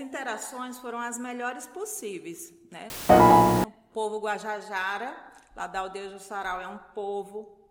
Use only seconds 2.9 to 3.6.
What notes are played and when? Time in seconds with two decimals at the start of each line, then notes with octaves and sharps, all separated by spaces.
3.09 B1 A#2 A#3 D#5 F#5
3.20 G#5 B5
3.30 G#5 B5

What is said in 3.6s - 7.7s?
O povo Guajajara, lá da aldeia Jussaral, é um povo